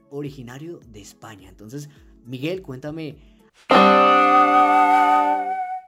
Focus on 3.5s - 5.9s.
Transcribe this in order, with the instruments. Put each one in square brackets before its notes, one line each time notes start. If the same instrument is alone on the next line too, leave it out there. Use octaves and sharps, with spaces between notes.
[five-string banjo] G3 C4 [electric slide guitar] D4 [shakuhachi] F#5 [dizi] D#6